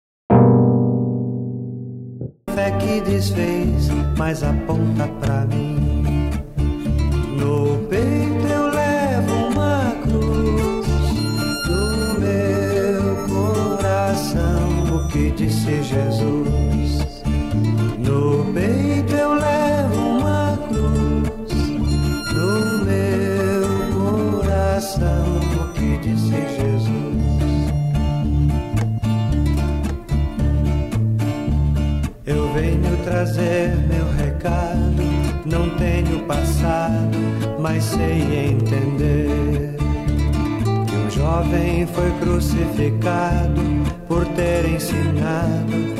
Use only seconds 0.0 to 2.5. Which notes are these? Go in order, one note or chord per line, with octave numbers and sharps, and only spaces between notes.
G2 B2 G3 G#3 A#3